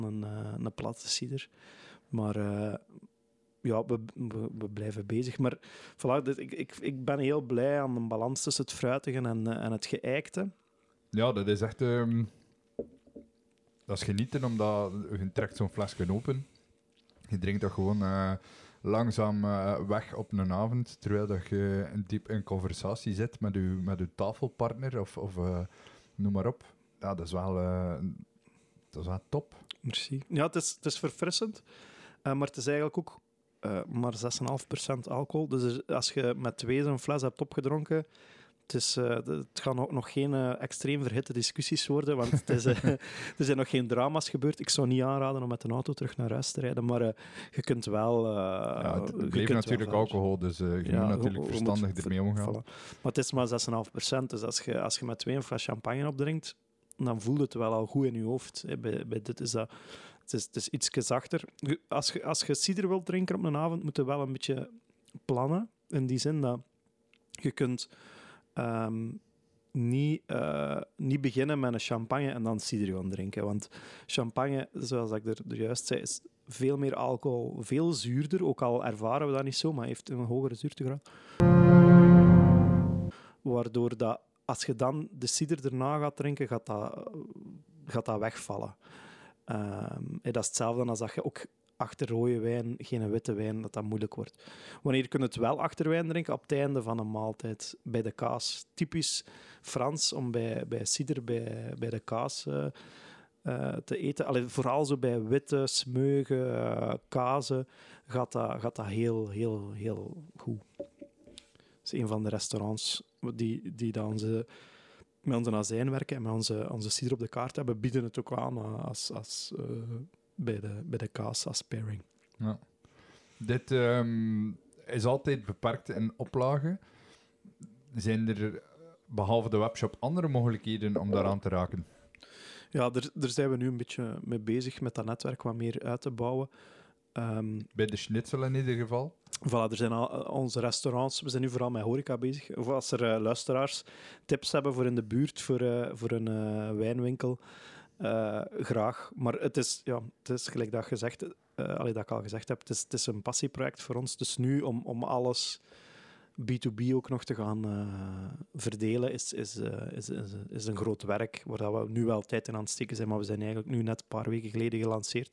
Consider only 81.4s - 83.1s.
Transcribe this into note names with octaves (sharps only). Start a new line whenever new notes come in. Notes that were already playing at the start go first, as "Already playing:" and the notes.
Already playing: A#1 G#2 C#3 F3
G1 F2 C3